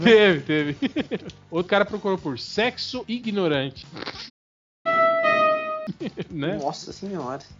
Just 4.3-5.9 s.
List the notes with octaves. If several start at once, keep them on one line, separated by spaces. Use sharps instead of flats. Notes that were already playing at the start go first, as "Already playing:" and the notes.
E5
D#5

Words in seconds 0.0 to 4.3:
teve, teve. Outro cara procurou por sexo ignorante.